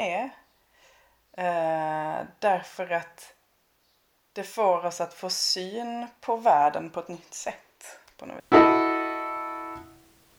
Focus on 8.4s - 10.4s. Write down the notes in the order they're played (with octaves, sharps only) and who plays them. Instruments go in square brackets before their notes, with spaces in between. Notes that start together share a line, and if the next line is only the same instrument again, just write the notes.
[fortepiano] E4 F#4 A4 D#5